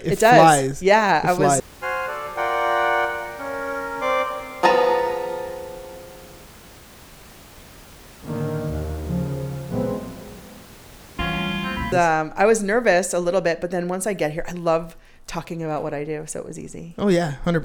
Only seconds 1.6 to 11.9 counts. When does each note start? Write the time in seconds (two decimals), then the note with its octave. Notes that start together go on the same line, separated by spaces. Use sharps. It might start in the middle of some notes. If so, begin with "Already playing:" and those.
1.82 F#4 C5 G#5 C6 F6
2.07 A4 D5
2.37 F4 A#4 D5 F#5 G5
3.38 C#4 A#4
4.01 C4 D5 C6 D6
4.63 F3 B3 G#4 A5 A#5
8.24 A2 D3 D#3 A#3
8.68 D#2
9.05 C#3 F3
9.69 A1 A#2 F#3 G#3 B3 C4
11.19 E2 E3 F#3 G3 C#4 F4
11.33 F#3 G3 A3
11.64 A#3 C4
11.76 B2 E4 B5